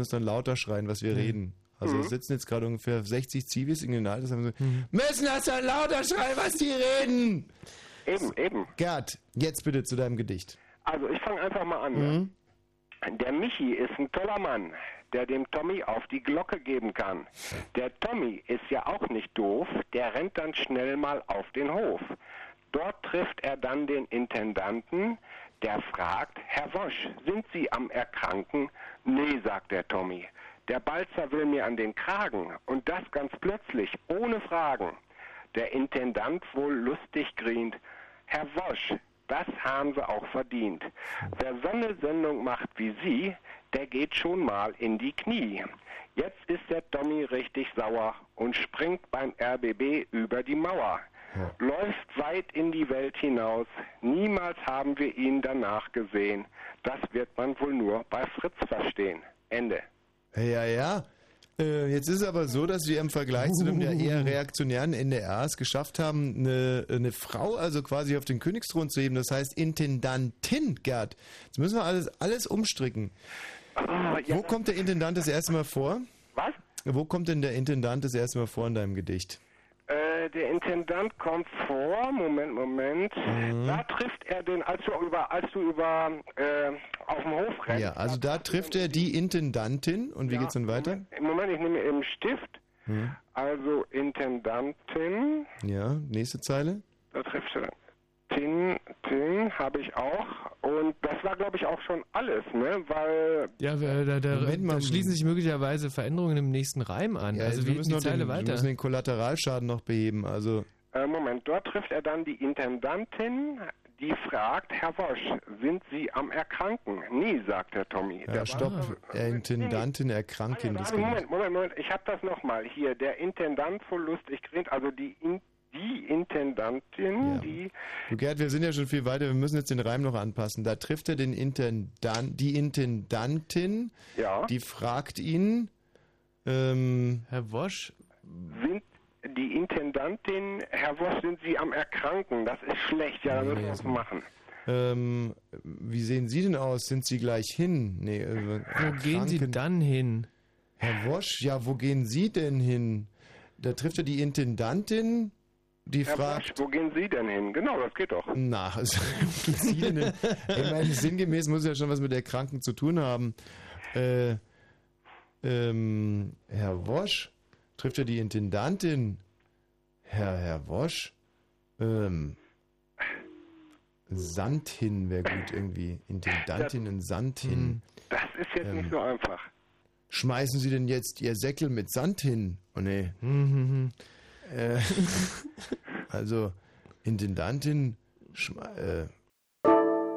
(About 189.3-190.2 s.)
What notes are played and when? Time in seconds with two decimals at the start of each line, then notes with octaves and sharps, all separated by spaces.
189.65 E4 A4 D5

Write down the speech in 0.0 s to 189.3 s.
das dann lauter schreien, was wir Mhm. reden. Also Mhm. es sitzen jetzt gerade ungefähr 60 Zivis in den Altersheimen und so, müssen das dann lauter schreien, was die reden. Eben, eben. Gerd, jetzt bitte zu deinem Gedicht. Also ich fange einfach mal an. Ne? Der Michi ist ein toller Mann, der dem Tommy auf die Glocke geben kann. Der Tommy ist ja auch nicht doof, der rennt dann schnell mal auf den Hof. Dort trifft er dann den Intendanten, der fragt, Herr Wosch, sind Sie am Erkranken? Nee, sagt der Tommy. Der Balzer will mir an den Kragen und das ganz plötzlich, ohne Fragen. Der Intendant wohl lustig grient. Herr Wosch, das haben Sie auch verdient. Wer so eine Sendung macht wie Sie, der geht schon mal in die Knie. Jetzt ist der Tommy richtig sauer und springt beim RBB über die Mauer. Läuft weit in die Welt hinaus. Niemals haben wir ihn danach gesehen. Das wird man wohl nur bei Fritz verstehen. Ende. Ja, ja. Äh, jetzt ist es aber so, dass wir im Vergleich zu dem ja eher reaktionären NDR es geschafft haben, eine, eine Frau also quasi auf den Königsthron zu heben. Das heißt Intendantin, Gerd. Jetzt müssen wir alles, alles umstricken. Wo kommt der Intendant das erste Mal vor? Was? Wo kommt denn der Intendant das erste Mal vor in deinem Gedicht? Äh, der Intendant kommt vor, Moment, Moment. Mhm. Da trifft er den, als du über, als du über, äh, auf dem Hof rennst. Ja, also da trifft er die Intendantin und wie Ja, geht's dann weiter? Im Moment, ich nehme eben Stift. Hm. Also Intendantin, Ja, nächste Zeile. da trifft er. Tin, Tin habe ich auch. Und das war, glaube ich, auch schon alles, ne? Weil Ja, wir- da, da, da schließen sich möglicherweise Veränderungen im nächsten Reim an. Ja, also wir müssen die noch Zeile den, Wir weiter. müssen den Kollateralschaden noch beheben. Also Äh, Moment, dort trifft er dann die Intendantin, die fragt, Herr Wosch, sind Sie am Erkranken? Nie, sagt der Tommy. ja, der stopp. Äh, Intendantin erkranken. Das Ah, geht Moment, Moment, Moment, ich habe das nochmal. Hier, der Intendant so lustig grinst, also die, In die Intendantin, die... Du Gerd, wir sind ja schon viel weiter, wir müssen jetzt den Reim noch anpassen. Da trifft er den Intendan die Intendantin, Ja. die fragt ihn, ähm, Herr Wosch, Sind die Intendantin, Herr Wosch, sind Sie am Erkranken? Das ist schlecht, ja, da müssen wir was machen. ähm, wie sehen Sie denn aus? Sind Sie gleich hin? Nee, äh, Wo gehen Sie dann hin? Herr Wosch, ja, wo gehen Sie denn hin? Da trifft er die Intendantin, die Herr fragt, Wosch, wo gehen Sie denn hin? Genau, das geht doch. Na, also, sie denn hin? Ich meine, sinngemäß muss ja schon was mit der Kranken zu tun haben. Äh, ähm, Herr Wosch, trifft er die Intendantin? Herr, Herr Wosch? Ähm, Sandhin wäre gut irgendwie. Intendantin in Sandhin. Das ist jetzt Ähm. nicht so einfach. Schmeißen Sie denn jetzt Ihr Säckel mit Sand hin? Oh nee. Äh, also, Intendantin, äh, äh,